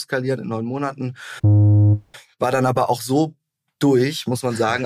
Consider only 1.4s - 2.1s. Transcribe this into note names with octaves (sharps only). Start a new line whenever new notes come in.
G#2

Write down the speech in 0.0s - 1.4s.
skalieren in neun Monaten.